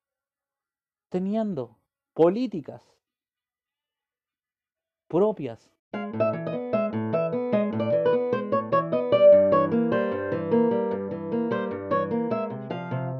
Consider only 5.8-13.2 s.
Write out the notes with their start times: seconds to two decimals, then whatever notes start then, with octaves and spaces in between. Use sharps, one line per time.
5.93 G#3 F5
6.13 A2
6.20 E5
6.33 E3
6.47 D#5
6.53 B3
6.73 G#3 E5
6.93 A2
7.13 E3 E5
7.33 B3
7.52 G#3 D#5
7.73 A2
7.80 D5
7.92 E3
8.05 B4
8.13 B3
8.32 G#3 C5
8.52 A2 C#5
8.72 E3 C#5
8.92 B3 D#5
9.12 G3 D5
9.32 G2
9.52 E3 C#5
9.71 A#3
9.92 G3 C5
10.12 G2
10.32 E3
10.51 A#3
10.71 G3
10.91 G2
11.11 E3
11.32 A#3
11.51 G3 C5
11.71 G2
11.91 E3 C#5
12.11 A#3
12.30 G#3 E5
12.50 C3
12.70 F3 F5
12.91 C3